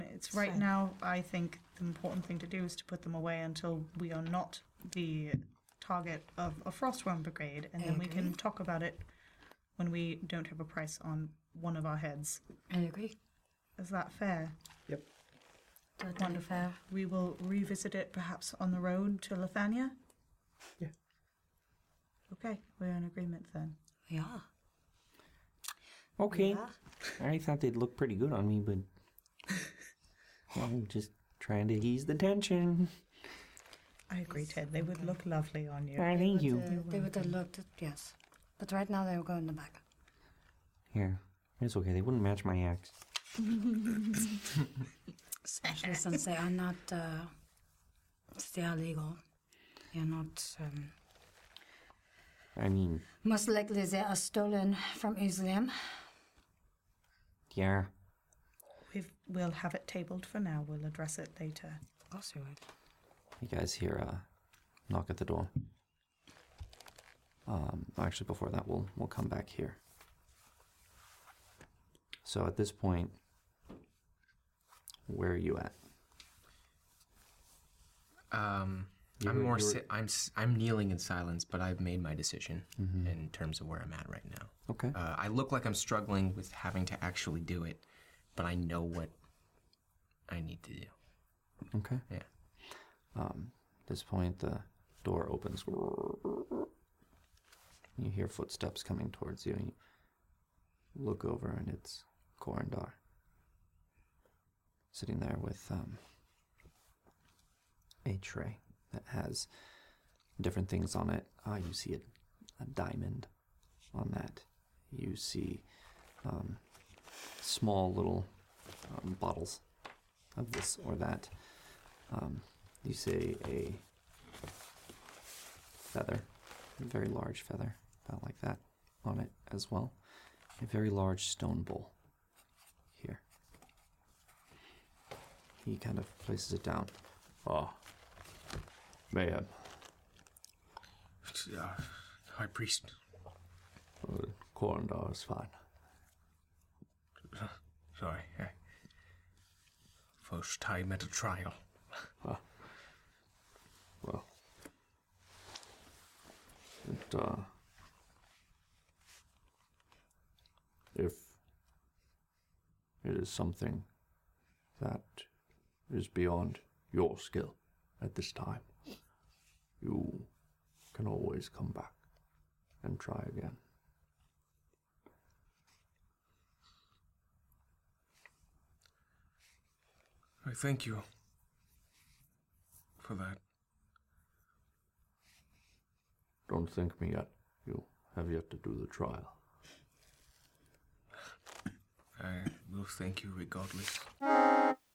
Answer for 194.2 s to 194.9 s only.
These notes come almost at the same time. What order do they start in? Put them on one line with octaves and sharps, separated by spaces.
C#4 D#4 G#4 C4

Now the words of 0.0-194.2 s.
It's right fine. now. I think the important thing to do is to put them away until we are not the target of a frostworm brigade, and I then we can talk about it when we don't have a price on one of our heads. I agree. Is that fair? Yep. Totally fair. We will revisit it perhaps on the road to Lethania. Yeah. Okay, we're in agreement then. Yeah. Okay. I thought they'd look pretty good on me, but I'm just trying to ease the tension. I agree, Ted. They would look lovely on you. I thank you. Uh, they would have looked at, yes. But right now they will go in the back. Here, it's okay. They wouldn't match my axe. Especially since they are not, uh, they are legal. They are not, um, I mean, most likely they are stolen from Islam. Yeah, We've, we'll have it tabled for now. We'll address it later. Also, You guys hear a knock at the door. Um, actually, before that, we'll we'll come back here. So at this point, where are you at? Um, You I'm were- more. were- Si- I'm. I'm kneeling in silence, but I've made my decision Mhm. in terms of where I'm at right now. Okay. Uh, I look like I'm struggling with having to actually do it, but I know what I need to do. Okay. Yeah. Um, at this point, the door opens. You hear footsteps coming towards you. You look over, and it's Corindar sitting there with um, a tray that has different things on it. Uh, you see a, a diamond on that. You see um, small little um, bottles of this or that. Um, you see a feather, a very large feather, about like that, on it as well. A very large stone bowl here. He kind of places it down. Ah, mayhem. Uh, High Priest. Uh, is fine. Uh, Sorry. uh, First time at a trial. Well, it, uh, if it is something that is beyond your skill at this time, you can always come back and try again. I thank you for that. Don't thank me yet. You have yet to do the trial. I will thank you regardless.